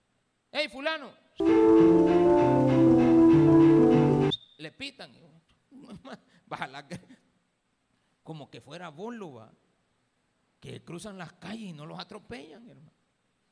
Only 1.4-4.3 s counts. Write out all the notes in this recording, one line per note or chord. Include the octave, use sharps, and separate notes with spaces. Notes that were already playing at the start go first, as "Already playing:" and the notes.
Already playing: E4 G4
A4
E4
F3
D4
F4
D4
C3
C4
E4
B3
E4
E4
D3
E4
A4
B3
D3
G4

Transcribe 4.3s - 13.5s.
Le pitan. como que fuera bolo, que cruzan las calles y no los atropellan, hermano.